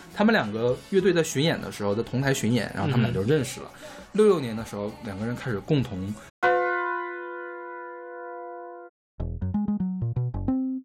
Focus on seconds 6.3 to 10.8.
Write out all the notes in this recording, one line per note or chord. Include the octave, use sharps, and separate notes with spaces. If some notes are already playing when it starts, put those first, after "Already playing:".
F4 B4
E1
F#2
G#3
G#3
F#3
A#2
B2
F#1
C4